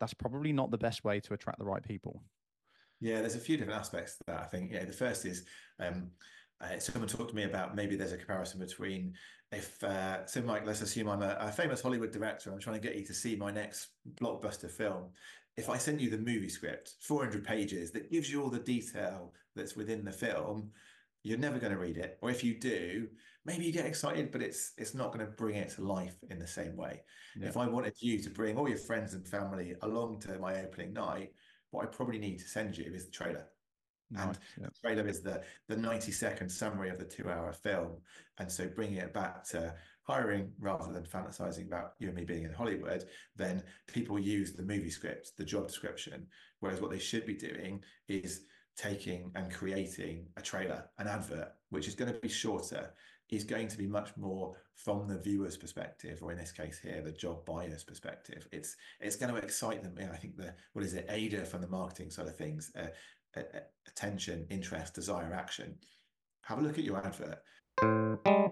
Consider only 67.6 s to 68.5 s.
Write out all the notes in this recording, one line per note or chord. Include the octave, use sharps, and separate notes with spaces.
A2 C5
G3 G#3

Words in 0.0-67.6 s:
that's, probably not the best way to attract the right people yeah there's a few different aspects to that i think yeah the first is um uh, someone talked to me about maybe there's a comparison between if uh, so Mike, let's assume I'm a, a, famous Hollywood director. I'm trying to get you to see my next blockbuster film. If I sent you the movie script, 400 pages, that gives you all the detail that's within the film, you're never going to read it. Or if you do, maybe you get excited, but it's it's not going to bring it to life in the same way. Yeah. If I wanted you to bring all your friends and family along to my opening night, what I probably need to send you is the trailer. Nice, and yeah. the trailer is the the 90 second summary of the two hour film. And so bringing it back to hiring rather than fantasizing about you and me being in Hollywood, then people use the movie script, the job description. Whereas what they should be doing is taking and creating a trailer, an advert, which is going to be shorter, is going to be much more from the viewer's perspective, or in this case here, the job buyer's perspective. It's it's going to excite them. I think the what is it, AIDA from the marketing side of things, uh, attention, interest, desire, action. Have a look at your advert,